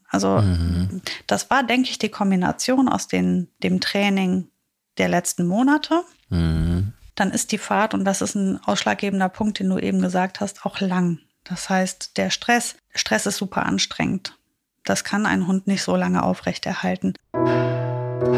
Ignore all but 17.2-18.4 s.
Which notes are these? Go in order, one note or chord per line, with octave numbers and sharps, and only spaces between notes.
B2 E4
B2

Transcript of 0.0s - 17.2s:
Also mhm. das war, denke ich, die Kombination aus den, dem Training der letzten Monate. Mhm. Dann ist die Fahrt, und das ist ein ausschlaggebender Punkt, den du eben gesagt hast, auch lang. Das heißt, der Stress, Stress ist super anstrengend. Das kann ein Hund nicht so lange aufrechterhalten.